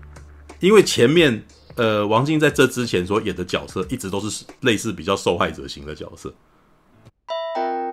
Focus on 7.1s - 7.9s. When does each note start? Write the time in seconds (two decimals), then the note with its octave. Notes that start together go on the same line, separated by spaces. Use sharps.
7.29 E5 B5
7.55 C4 F4 A#4 D#5 G5 A#5